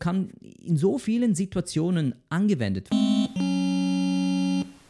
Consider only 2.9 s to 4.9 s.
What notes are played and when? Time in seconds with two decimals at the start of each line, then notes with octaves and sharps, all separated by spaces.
2.92 G#3 A3 C4
3.36 F#3 C#4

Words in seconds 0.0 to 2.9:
kann in so vielen Situationen angewendet